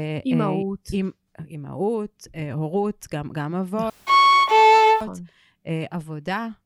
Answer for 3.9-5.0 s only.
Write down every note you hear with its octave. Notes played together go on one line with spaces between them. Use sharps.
C#6
A4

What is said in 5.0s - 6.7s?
נכון. אה, עבודה,